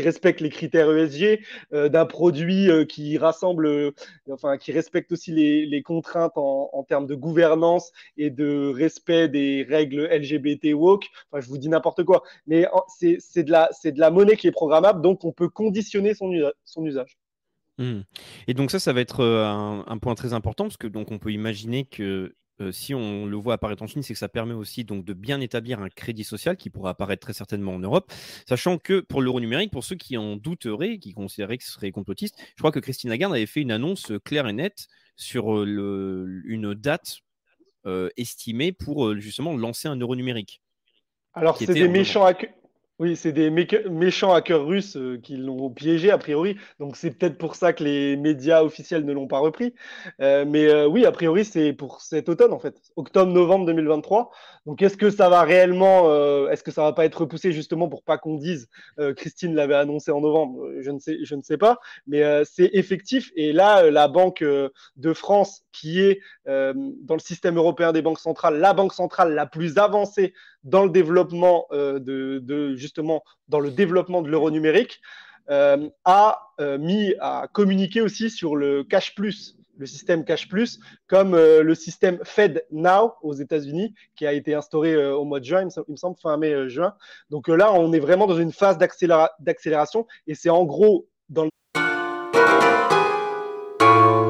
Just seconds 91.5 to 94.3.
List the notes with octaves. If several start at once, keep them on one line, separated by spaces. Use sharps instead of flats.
D4 F4 F#5
A#3 C#4 E4 F#4 A#4 B4
E4 G4 C5 F5
C4 B4 C5 D5 F5 B5
G4 G#4 B4 G#5
A2 F4 C#5 F5 G5 G#5